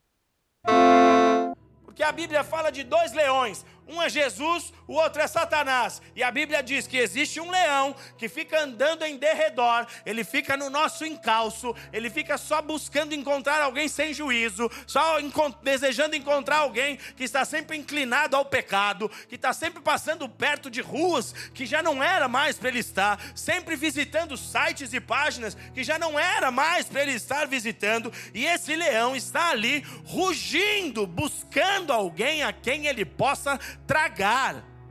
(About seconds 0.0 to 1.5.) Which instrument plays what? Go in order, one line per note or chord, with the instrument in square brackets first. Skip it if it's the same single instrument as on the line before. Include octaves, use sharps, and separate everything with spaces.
[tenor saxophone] A3 [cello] C4 F4